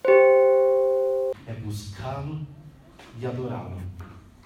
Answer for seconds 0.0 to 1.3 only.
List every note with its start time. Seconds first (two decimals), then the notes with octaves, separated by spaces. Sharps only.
0.05 G4 C5